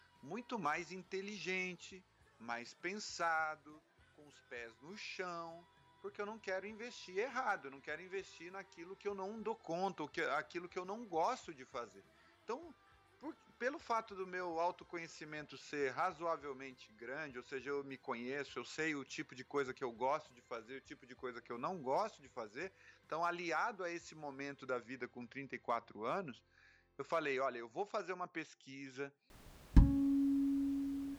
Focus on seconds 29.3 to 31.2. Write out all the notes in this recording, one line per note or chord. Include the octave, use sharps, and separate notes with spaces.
C#4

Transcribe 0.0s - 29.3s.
muito mais inteligente, mais pensado, com os pés no chão, porque eu não quero investir errado, eu não quero investir naquilo que eu não dou conta, ou que, aquilo que eu não gosto de fazer. Então, pelo fato do meu autoconhecimento ser razoavelmente grande, ou seja, eu me conheço, eu sei o tipo de coisa que eu gosto de fazer, o tipo de coisa que eu não gosto de fazer, então, aliado a esse momento da vida com 34 anos, eu falei: olha, eu vou fazer uma pesquisa,